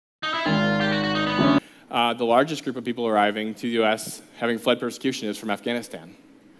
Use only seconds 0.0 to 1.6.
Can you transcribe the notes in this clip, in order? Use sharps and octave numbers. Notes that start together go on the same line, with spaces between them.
D#4
E4
G#1 G#2 D#3 F4
G4
F#4
F#4
D#4
B3
D3 F#3 A3 C#4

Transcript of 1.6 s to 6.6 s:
uh, the largest group of people arriving to the U.S. having fled persecution is from Afghanistan.